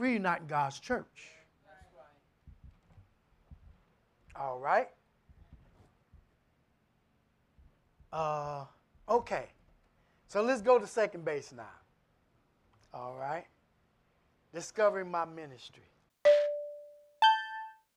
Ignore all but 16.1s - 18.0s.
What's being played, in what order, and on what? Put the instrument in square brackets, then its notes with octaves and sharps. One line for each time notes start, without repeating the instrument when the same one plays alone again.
[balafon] D5
[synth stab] A5 G6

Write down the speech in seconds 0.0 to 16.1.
free, you're not in God's church. All right. Uh, okay. So let's go to second base now. All right. Discovering my ministry.